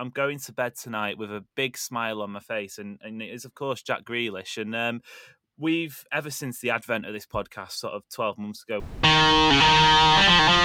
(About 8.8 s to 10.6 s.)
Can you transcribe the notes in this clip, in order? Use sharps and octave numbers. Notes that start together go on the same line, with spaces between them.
D#3
C#3
D#3
G3
F3
D#3
F3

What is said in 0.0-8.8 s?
am going to bed tonight with a big smile on my face, and, and it is of course Jack Grealish. And um, we've ever since the advent of this podcast, sort of 12 months ago